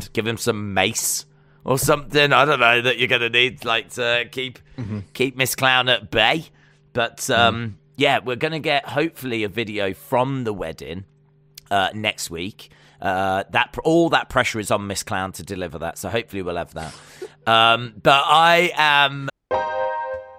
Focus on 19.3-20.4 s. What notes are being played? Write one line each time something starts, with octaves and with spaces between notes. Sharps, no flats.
C5 D#5 G5 A#5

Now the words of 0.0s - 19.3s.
Yeah. Give them some mace or something. I don't know that you're gonna need like to keep keep Miss Clown at bay. But um, yeah, we're gonna get hopefully a video from the wedding uh, next week. Uh, that all that pressure is on Miss Clown to deliver that. So hopefully we'll have that. Um, but I am.